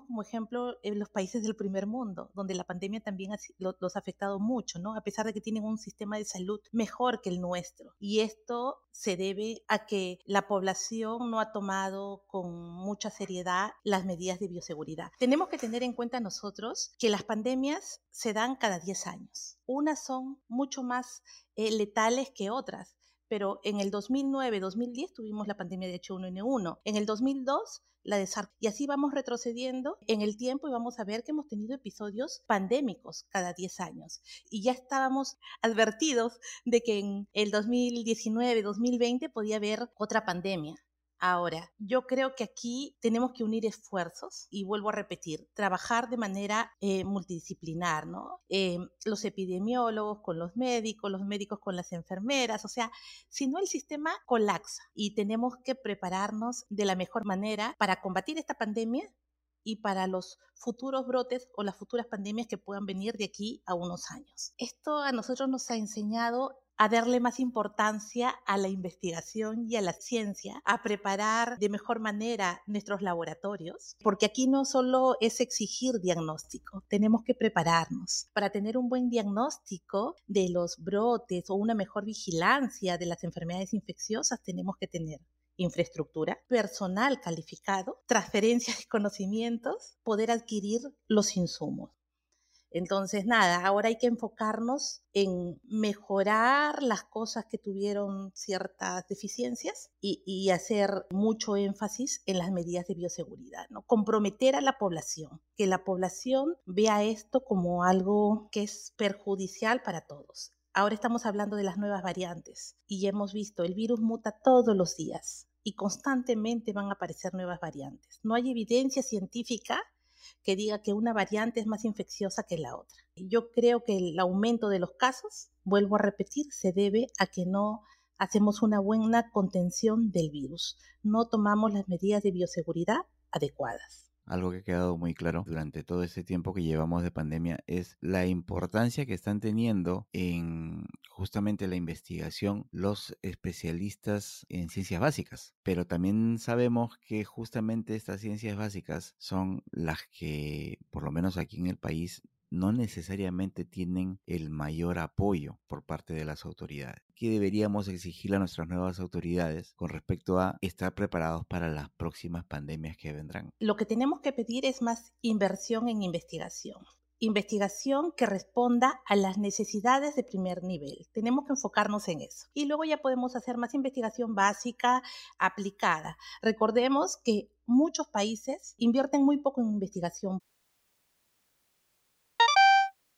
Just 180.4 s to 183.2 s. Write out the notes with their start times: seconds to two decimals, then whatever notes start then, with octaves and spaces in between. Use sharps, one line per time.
182.40 A#5
182.48 D6
182.56 G5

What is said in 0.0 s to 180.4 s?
como ejemplo en los países del primer mundo, donde la pandemia también los ha afectado mucho, ¿no? A pesar de que tienen un sistema de salud mejor que el nuestro. Y esto se debe a que la población no ha tomado con mucha seriedad las medidas de bioseguridad. Tenemos que tener en cuenta nosotros que las pandemias se dan cada 10 años. Unas son mucho más eh, letales que otras pero en el 2009-2010 tuvimos la pandemia de H1N1, en el 2002 la de SARS, y así vamos retrocediendo en el tiempo y vamos a ver que hemos tenido episodios pandémicos cada 10 años. Y ya estábamos advertidos de que en el 2019-2020 podía haber otra pandemia. Ahora, yo creo que aquí tenemos que unir esfuerzos y vuelvo a repetir, trabajar de manera eh, multidisciplinar, ¿no? Eh, los epidemiólogos con los médicos, los médicos con las enfermeras, o sea, si no el sistema colapsa y tenemos que prepararnos de la mejor manera para combatir esta pandemia y para los futuros brotes o las futuras pandemias que puedan venir de aquí a unos años. Esto a nosotros nos ha enseñado a darle más importancia a la investigación y a la ciencia, a preparar de mejor manera nuestros laboratorios, porque aquí no solo es exigir diagnóstico, tenemos que prepararnos. Para tener un buen diagnóstico de los brotes o una mejor vigilancia de las enfermedades infecciosas, tenemos que tener infraestructura, personal calificado, transferencias de conocimientos, poder adquirir los insumos. Entonces, nada, ahora hay que enfocarnos en mejorar las cosas que tuvieron ciertas deficiencias y, hacer mucho énfasis en las medidas de bioseguridad, ¿no? Comprometer a la población, que la población vea esto como algo que es perjudicial para todos. Ahora estamos hablando de las nuevas variantes y hemos visto el virus muta todos los días y constantemente van a aparecer nuevas variantes. No hay evidencia científica que diga que una variante es más infecciosa que la otra. Yo creo que el aumento de los casos, vuelvo a repetir, se debe a que no hacemos una buena contención del virus, no tomamos las medidas de bioseguridad adecuadas. Algo que ha quedado muy claro durante todo este tiempo que llevamos de pandemia es la importancia que están teniendo en justamente la investigación los especialistas en ciencias básicas. Pero también sabemos que justamente estas ciencias básicas son las que, por lo menos aquí en el país, no necesariamente tienen el mayor apoyo por parte de las autoridades. ¿Qué deberíamos exigirle a nuestras nuevas autoridades con respecto a estar preparados para las próximas pandemias que vendrán? Lo que tenemos que pedir es más inversión en investigación investigación que responda a las necesidades de primer nivel. Tenemos que enfocarnos en eso. Y luego ya podemos hacer más investigación básica aplicada. Recordemos que muchos países invierten muy poco en investigación.